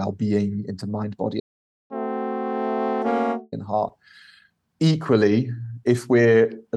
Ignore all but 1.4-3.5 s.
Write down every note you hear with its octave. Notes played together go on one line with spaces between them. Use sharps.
A3 C4 F#4
A#3 C#4